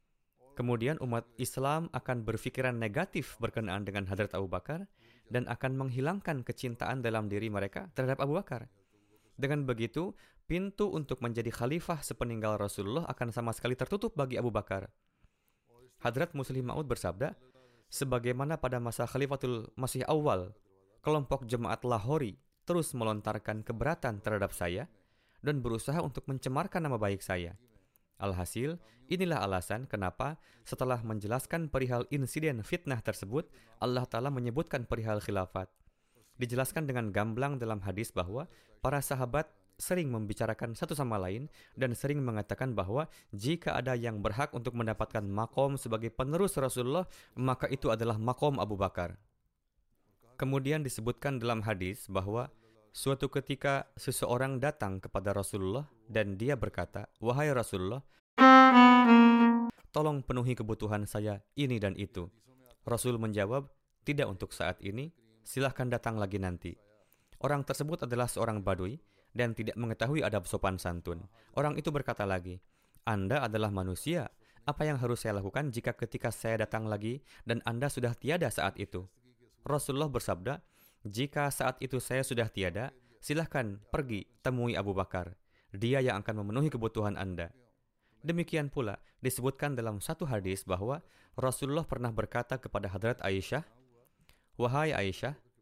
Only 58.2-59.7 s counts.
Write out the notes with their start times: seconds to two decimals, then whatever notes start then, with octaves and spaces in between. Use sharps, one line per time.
58.39 C4
58.73 B3
59.06 A#3